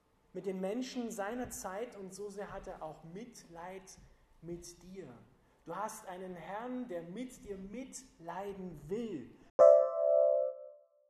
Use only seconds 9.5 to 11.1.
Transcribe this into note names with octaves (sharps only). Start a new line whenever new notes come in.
C5 D5 E5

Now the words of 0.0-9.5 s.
mit den Menschen seiner Zeit und so sehr hat er auch Mitleid mit dir. Du hast einen Herrn, der mit dir mitleiden will